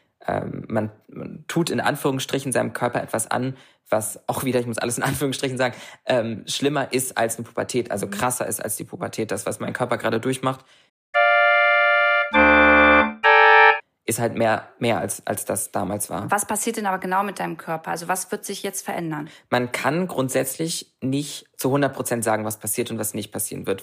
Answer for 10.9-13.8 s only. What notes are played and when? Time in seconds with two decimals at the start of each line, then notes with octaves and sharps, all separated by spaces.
11.14 D5 F5
12.34 D2 D4 C5 D6
13.24 A4 D5 G5 G#5 A#5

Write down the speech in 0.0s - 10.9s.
ähm, man, man tut in Anführungsstrichen seinem Körper etwas an, was auch wieder, ich muss alles in Anführungsstrichen sagen, ähm, schlimmer ist als eine Pubertät, also mhm. krasser ist als die Pubertät. Das, was mein Körper gerade durchmacht,